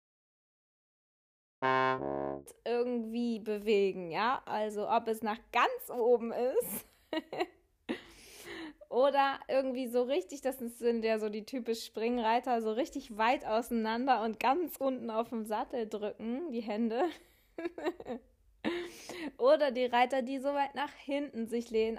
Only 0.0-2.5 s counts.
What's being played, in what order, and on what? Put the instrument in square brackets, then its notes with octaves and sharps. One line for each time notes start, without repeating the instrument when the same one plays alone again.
[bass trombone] C3
C#2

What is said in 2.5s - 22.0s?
irgendwie bewegen, ja, also ob es nach ganz oben ist. Oder irgendwie so richtig, das sind ja so die typisch Springreiter, so richtig weit auseinander und ganz unten auf dem Sattel drücken, die Hände. Oder die Reiter, die so weit nach hinten sich lehnen.